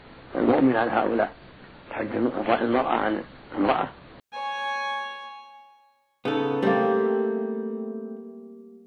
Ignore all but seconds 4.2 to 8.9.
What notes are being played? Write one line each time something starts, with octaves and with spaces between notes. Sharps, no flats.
C#5 G#5
C#3 B3 D#4 A4
G3 A3 A#3 C4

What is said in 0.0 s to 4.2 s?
المؤمن عن هؤلاء. تحج المرأة عن امرأة